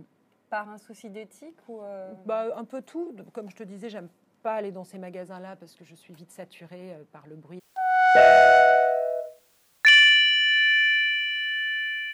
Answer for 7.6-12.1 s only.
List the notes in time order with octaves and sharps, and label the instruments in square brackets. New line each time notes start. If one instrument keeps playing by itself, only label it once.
[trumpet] F#5
[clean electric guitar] B4 D#5 E5
[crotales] A6 D7 F#7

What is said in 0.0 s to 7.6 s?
Mm. Par un souci d'éthique ou bah, Un peu tout. Comme je te disais, j'aime pas aller dans ces magasins-là parce que je suis vite saturée euh, par le bruit,